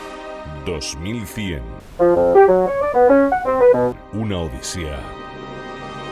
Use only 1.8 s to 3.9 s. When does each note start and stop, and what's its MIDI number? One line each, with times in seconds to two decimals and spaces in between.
2.00 2.14 53
2.15 2.31 41
2.35 2.45 67
2.48 2.67 54
2.67 2.77 73
2.82 2.90 74
2.94 3.06 59
3.09 3.26 61
3.32 3.41 78
3.45 3.58 60
3.61 3.73 71
3.73 3.87 47